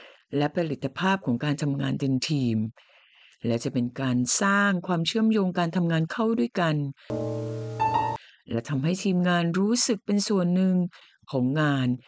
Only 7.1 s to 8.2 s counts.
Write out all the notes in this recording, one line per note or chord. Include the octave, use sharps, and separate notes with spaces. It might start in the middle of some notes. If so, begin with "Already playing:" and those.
Already playing: A#2 A3 D#4
A5
A#5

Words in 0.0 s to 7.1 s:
และผลิตภาพของการทำงานเป็นทีมและจะเป็นการสร้างความเชื่อมโยงการทำงานเข้าด้วยกัน